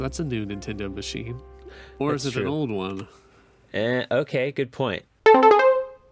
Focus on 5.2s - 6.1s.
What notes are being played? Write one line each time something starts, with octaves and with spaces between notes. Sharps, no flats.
A4
C4
A4
G#4
C5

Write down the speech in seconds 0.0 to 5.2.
That's a new Nintendo machine, or is That's it an old one? eh, okay, good point.